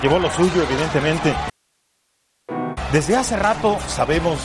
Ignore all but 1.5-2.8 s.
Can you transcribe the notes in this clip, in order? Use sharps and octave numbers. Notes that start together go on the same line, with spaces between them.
C3 D#3 E3 B3 F#4